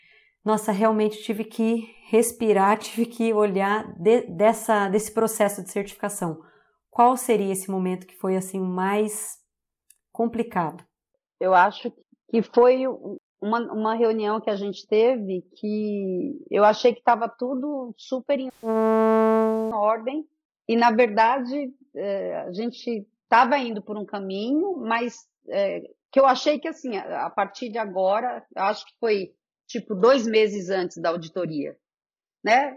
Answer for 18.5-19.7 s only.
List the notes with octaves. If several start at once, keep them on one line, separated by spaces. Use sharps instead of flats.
A3